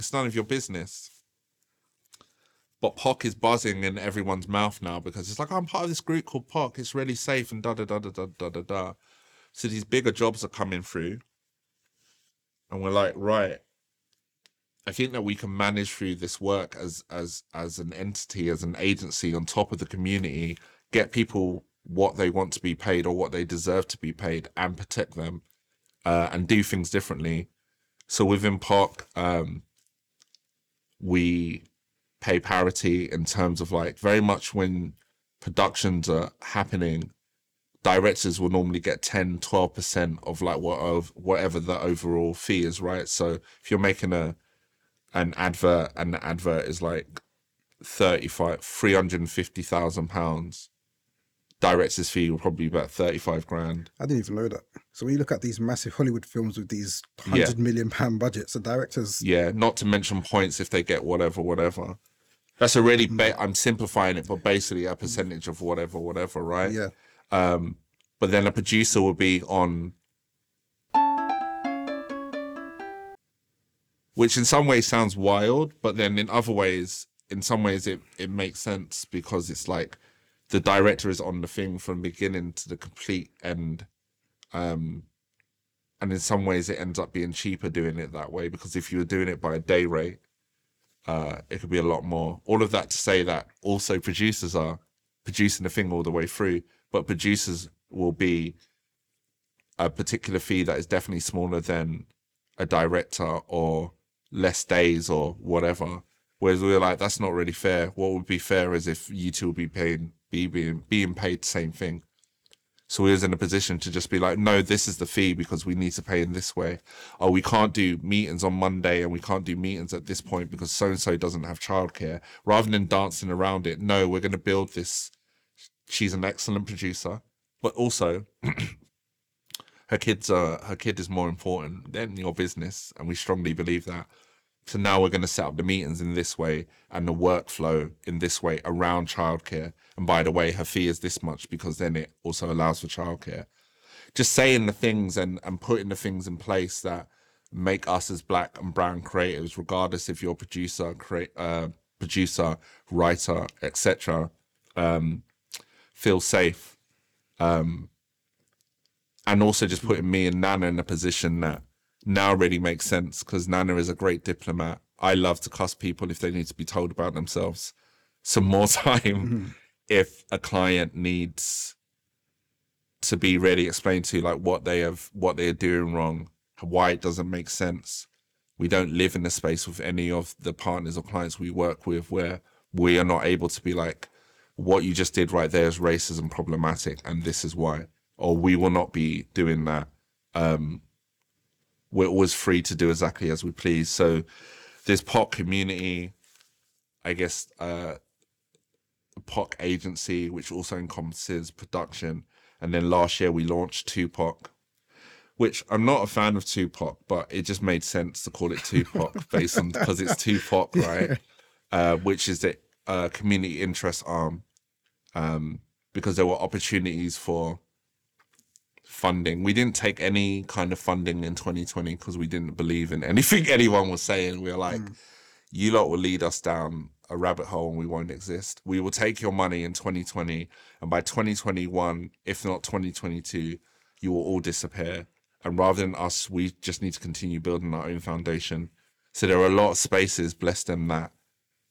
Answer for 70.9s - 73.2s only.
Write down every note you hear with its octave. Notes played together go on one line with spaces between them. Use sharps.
C#4 A5
E4
G5
E4
C#4 F5
E4 D5
C#4 C#5
C#4 D5
E4
G4